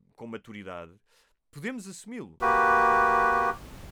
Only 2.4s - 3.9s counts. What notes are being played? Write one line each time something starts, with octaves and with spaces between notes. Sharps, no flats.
A#3 F#4 G4 B4